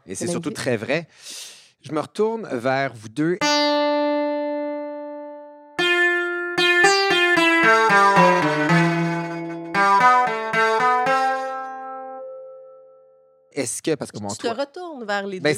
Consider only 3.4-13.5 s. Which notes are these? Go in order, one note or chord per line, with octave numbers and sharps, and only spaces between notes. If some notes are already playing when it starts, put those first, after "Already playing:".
D4
F4
F4
G4
F4
E4
A3
G3
F3
D3
E3
G3
B3
A3
A3
B3
C4